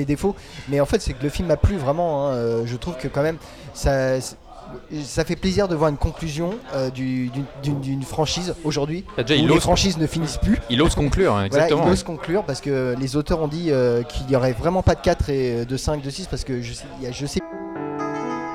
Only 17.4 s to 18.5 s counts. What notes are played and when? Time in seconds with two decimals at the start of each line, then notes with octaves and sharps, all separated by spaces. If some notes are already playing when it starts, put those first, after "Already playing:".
Already playing: E4 G#4
17.52 G3
17.75 D3
17.99 E4 G#4
18.14 A4
18.23 B3
18.30 G#4